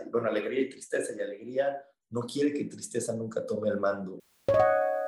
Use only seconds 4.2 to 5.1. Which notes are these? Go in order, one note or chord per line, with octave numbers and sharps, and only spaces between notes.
C#5
D#5
F#5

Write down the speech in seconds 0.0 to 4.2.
Y bueno, alegría y tristeza. Y alegría no quiere que tristeza nunca tome el mando.